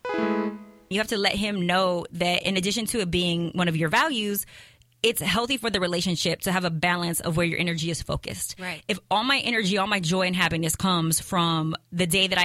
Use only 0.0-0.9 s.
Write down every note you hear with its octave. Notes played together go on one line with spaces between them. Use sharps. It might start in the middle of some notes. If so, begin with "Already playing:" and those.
G#3 A3 E4 G#4 B4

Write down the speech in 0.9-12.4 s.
You have to let him know that in addition to it being one of your values, it's healthy for the relationship to have a balance of where your energy is focused. Right. If all my energy, all my joy and happiness comes from the day that I